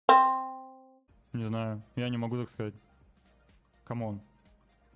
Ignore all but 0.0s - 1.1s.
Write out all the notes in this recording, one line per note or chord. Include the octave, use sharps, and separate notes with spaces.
C4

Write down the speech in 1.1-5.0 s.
Не знаю. Я не могу так сказать. Come on.